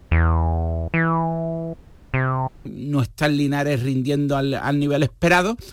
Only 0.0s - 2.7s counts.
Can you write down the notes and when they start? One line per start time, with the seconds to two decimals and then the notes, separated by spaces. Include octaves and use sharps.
0.11 E2
0.94 E3
2.14 C3